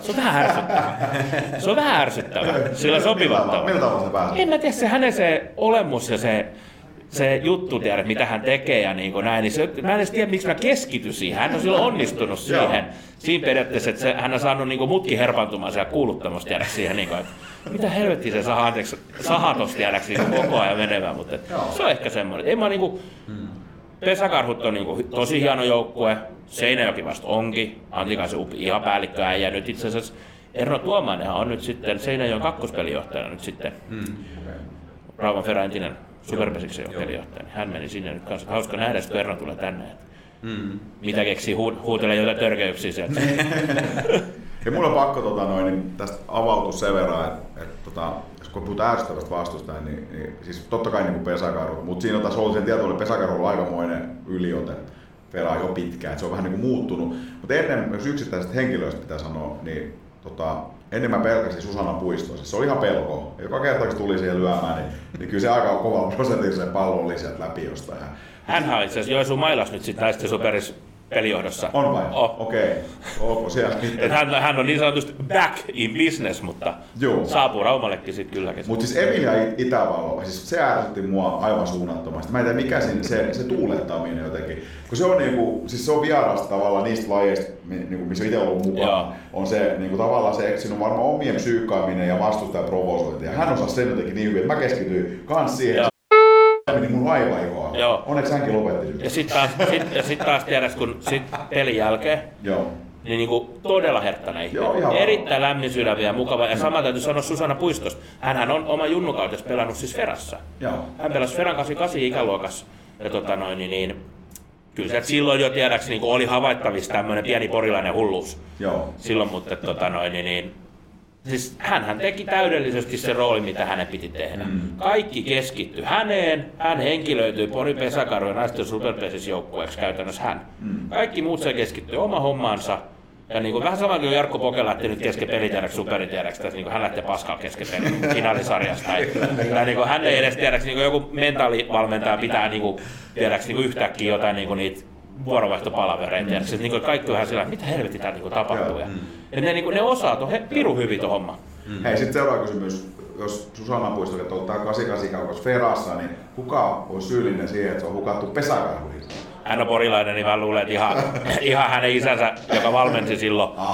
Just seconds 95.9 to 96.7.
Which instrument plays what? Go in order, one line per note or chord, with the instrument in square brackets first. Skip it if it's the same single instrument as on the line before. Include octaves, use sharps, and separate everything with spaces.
[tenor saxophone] A4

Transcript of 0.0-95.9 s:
Se on vähän ärsyttävää. Se on vähän ärsyttävää. Sillä sopivat Millä tavalla se pääsee? en mä tiedä, se hänen se olemus ja se, se juttu, tiedä, mitä hän tekee ja niin kuin näin, niin se, mä en edes tiedä, miksi mä keskity siihen. Hän on silloin onnistunut siihen. Siinä periaatteessa, että se, hän on saanut niin kuin mutki herpantumaan siellä kuuluttamossa, tiedä siihen, niin kuin, että mitä helvettiä se saha, anteeksi, sahatos, tiedäks, niin koko ajan menemään, mutta se on ehkä semmoinen. Ei mä niin kuin, Pesäkarhut on niin tosi hieno joukkue, Seinäjoki vasta onkin, Antikaisen upi ihan päällikköä ja nyt itse asiassa Erno Tuomainenhan on nyt sitten Seinäjoen kakkospelijohtajana nyt sitten. Rauman Ferra entinen superpesiksen pelijohtaja, niin hän meni sinne nyt kanssa. Hauska nähdä, kun Erno tulee tänne. Että Mitä keksii, huu, huutelee jotain törkeyksiä sieltä. Ja mulla on pakko tota, noin, niin tästä avautua sen verran, että, että tota, kun puhutaan ärsyttävästä vastusta, niin, niin, siis totta kai niin pesäkarhut, mutta siinä taas ollut sen tietoinen, että pesäkarhu on aikamoinen yliote. Pelaa jo pitkään, että se on vähän niin kuin muuttunut. Mutta ennen, jos yksittäisistä henkilöistä pitää sanoa, niin tota, ennen mä pelkäsin Susanna Puistoa. Siis se oli ihan pelko. Joka kerta, kun tuli siihen lyömään, niin, niin kyllä se aika kova prosentin se pallo oli sieltä läpi jostain. Hänhän on itse asiassa Joensuun Mailas nyt sitten naisten superis pelijohdossa. On vai? Oh. Okei. Okay. Onko siellä hän, hän on niin sanotusti back in business, mutta Joo. saapuu Raumallekin sitten kylläkin. Mutta siis Emilia It- Itävalo, siis se ärsytti mua aivan suunnattomasti. Mä en tiedä mikä siinä, se, se tuulettaminen jotenkin. Kun se on niinku, siis se on vierasta tavallaan niistä lajeista, niinku, missä itse ollut mukana. Joo. On se niinku, tavallaan se, siinä on varmaan omien psyykkaaminen ja vastustajan provosointi. Ja hän osasi sen jotenkin niin hyvin, että mä keskityin kans siihen ja Joo.